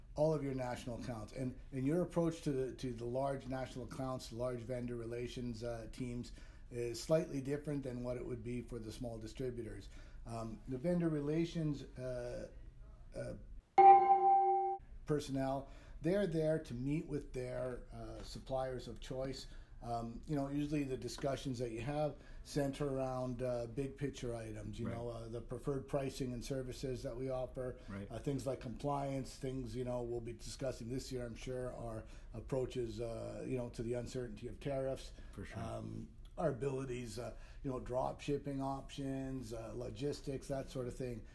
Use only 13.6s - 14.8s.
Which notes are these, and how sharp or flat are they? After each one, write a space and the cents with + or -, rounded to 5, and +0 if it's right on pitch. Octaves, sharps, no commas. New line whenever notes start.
F#4 +0 G5 +0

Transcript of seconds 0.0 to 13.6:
all of your national accounts. And and your approach to the to the large national accounts large vendor relations uh, teams is slightly different than what it would be for the small distributors. Um, the vendor relations uh, uh,